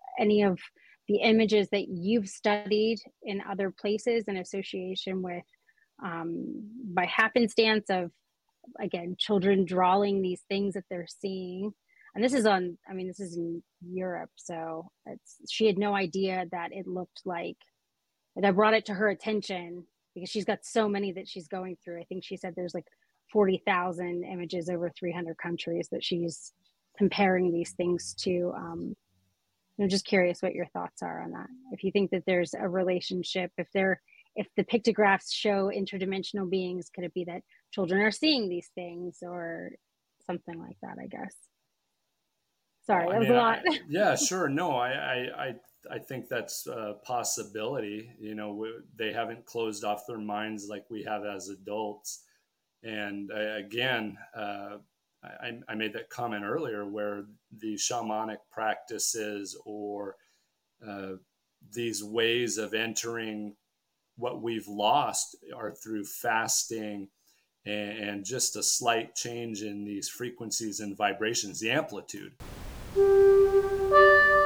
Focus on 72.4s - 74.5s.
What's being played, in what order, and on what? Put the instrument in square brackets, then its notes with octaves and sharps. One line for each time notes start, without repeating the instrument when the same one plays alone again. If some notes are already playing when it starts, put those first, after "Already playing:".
[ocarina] G4
[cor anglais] D5